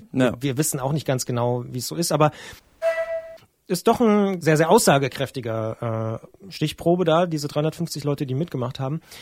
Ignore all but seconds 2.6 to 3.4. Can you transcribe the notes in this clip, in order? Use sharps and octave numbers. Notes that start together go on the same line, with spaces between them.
E5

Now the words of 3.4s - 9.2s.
ist doch ein sehr, sehr aussagekräftiger äh, Stichprobe da, diese 350 Leute, die mitgemacht haben.